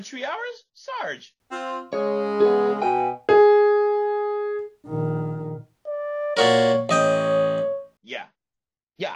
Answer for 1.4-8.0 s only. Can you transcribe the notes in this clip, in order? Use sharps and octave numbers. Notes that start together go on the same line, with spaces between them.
C4 F4
C#3 G#3 C#5
B3 G#4
B2 G5 G#5
G#4
A#1 D#3
D5
A#2 F#4 A#4 C#5
A1 C#5 D#5 G5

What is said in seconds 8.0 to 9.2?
yeah. Yeah,